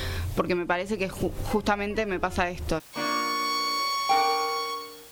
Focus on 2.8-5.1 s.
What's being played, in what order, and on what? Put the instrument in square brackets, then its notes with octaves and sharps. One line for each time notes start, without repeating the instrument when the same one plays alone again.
[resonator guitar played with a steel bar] A#3 D4 F4 [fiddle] C#6
[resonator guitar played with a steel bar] D4 A#4 G5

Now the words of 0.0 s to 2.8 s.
porque me parece que justamente me pasa esto.